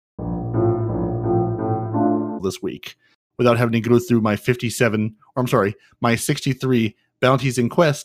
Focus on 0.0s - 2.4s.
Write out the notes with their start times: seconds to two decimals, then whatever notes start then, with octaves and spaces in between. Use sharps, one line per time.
0.19 A#1
0.54 A2 F3
0.89 A#1
1.23 A2 F3
1.59 A2
1.93 A3 D4 F4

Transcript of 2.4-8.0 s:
this week, without having to go through my fifty-seven, or I'm sorry, my sixty-three bounties and quests